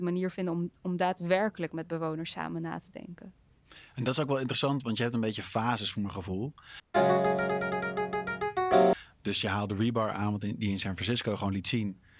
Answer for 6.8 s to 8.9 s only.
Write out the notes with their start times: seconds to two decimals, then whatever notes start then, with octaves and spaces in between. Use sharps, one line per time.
6.95 F#2 C#3 G#3 F4
7.09 F#4
7.25 G#4
7.39 A#4
7.50 G#4
7.61 A#4
7.72 G#4
7.83 A#4
7.97 G#4
8.13 G#4
8.27 A#4
8.41 G#4
8.57 F#4
8.71 C3 D#3 F#3 A#3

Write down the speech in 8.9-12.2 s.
Dus je haalt de rebar aan, wat die in San Francisco gewoon liet zien.